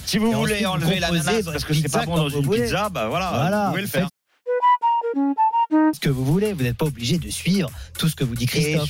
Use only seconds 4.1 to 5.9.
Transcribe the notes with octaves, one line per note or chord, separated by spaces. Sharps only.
B4
B5
A#5
A#4
C#4
A5
A#5
D#4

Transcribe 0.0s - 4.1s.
Si vous Et voulez ensuite, enlever votre parce que c'est pas bon dans vous une voulez. pizza, bah voilà, Voilà, vous pouvez le faites faire.